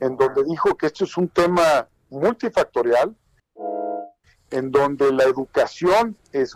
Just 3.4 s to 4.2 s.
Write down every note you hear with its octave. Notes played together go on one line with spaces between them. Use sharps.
G#3 D#4 E4 A4 B4 F5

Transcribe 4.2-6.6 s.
en donde la educación es